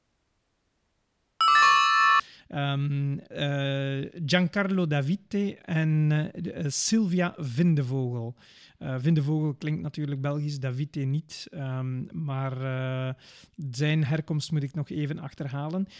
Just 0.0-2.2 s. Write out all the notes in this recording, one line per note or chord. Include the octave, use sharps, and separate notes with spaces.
E6
D6
A6
C#6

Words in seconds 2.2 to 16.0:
Ehm, eh, Giancarlo Davite en Sylvia Vindevogel. Eh, Vindevogel klinkt natuurlijk Belgisch, Davite niet. ehm, maar eh, zijn herkomst moet ik nog even achterhalen.